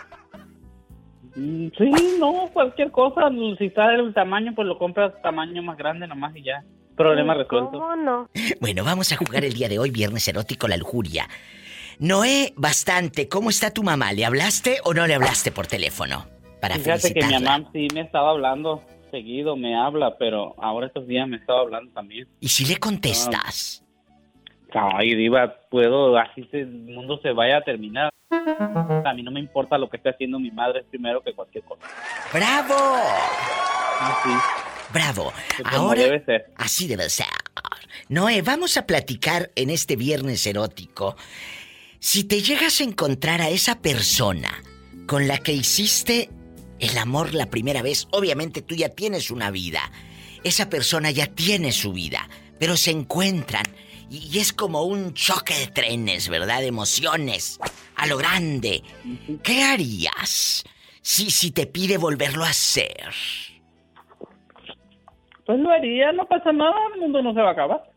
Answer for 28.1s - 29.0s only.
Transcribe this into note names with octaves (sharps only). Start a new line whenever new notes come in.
E4
D#4
G#3
E3
D#3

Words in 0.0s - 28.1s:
Mm, Sí, no, cualquier cosa. Si está el tamaño, pues lo compras tamaño más grande nomás y ya. Problema resuelto. ¿Cómo no? Bueno, vamos a jugar el día de hoy, viernes erótico, la lujuria. Noé, bastante, ¿cómo está tu mamá? ¿Le hablaste o no le hablaste por teléfono? Para Fíjate que mi mamá sí me estaba hablando seguido, me habla, pero ahora estos días me estaba hablando también. ¿Y si le contestas? Ay, diva, puedo, así se- el mundo se vaya a terminar.